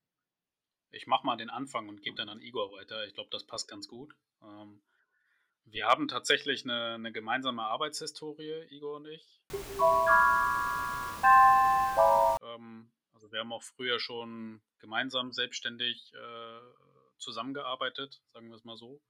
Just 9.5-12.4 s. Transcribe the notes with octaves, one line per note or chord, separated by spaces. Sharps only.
G4
E5 B5 C#6
B5 C#6 D6 F6 G#6
G5 C6 G6 A6 E7
C#5 E5 G#5 A#5 B5 D6